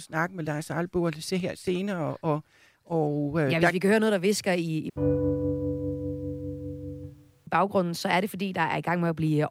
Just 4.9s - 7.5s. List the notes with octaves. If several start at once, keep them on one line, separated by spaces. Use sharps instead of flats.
C#2 F#2 C#3 D4 B4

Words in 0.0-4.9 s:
snakke med Lars Albo og se her senere, og, og, øh, ja, hvis der... vi kan høre noget, der visker i, i